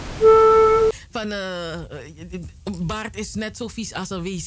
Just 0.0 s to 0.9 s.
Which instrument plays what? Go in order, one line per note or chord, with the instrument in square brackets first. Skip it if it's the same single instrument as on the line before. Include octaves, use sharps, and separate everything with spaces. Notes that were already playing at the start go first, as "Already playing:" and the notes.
[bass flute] A4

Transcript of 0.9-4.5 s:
Van. eh Bart is net zo vies als een wc.